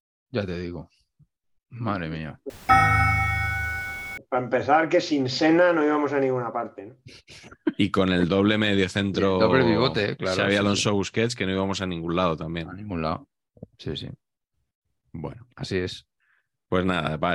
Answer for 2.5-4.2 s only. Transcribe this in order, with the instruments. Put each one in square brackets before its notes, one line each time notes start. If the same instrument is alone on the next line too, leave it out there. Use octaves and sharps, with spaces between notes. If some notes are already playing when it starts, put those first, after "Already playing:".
[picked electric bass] D#2 G#2 C4 [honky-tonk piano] G5 E6 A#6 [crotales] F#6 C#7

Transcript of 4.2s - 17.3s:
Para empezar, que sin Sena no íbamos a ninguna parte. Y con el doble medio centro. doble bigote, claro. Xavi Alonso Busquets, que no íbamos a ningún lado también. A ningún lado. Sí, sí. Bueno, así es. Pues nada,